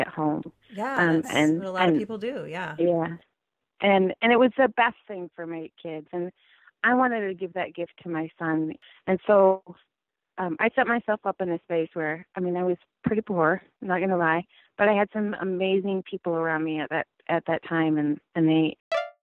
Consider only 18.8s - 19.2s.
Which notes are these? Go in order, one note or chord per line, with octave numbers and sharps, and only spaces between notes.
D5 E5 F5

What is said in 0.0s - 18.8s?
at home. Yeah, um, and a lot and, of people do. Yeah, yeah, and and it was the best thing for my kids, and I wanted to give that gift to my son, and so um, I set myself up in a space where I mean I was pretty poor, I'm not gonna lie, but I had some amazing people around me at that at that time, and and they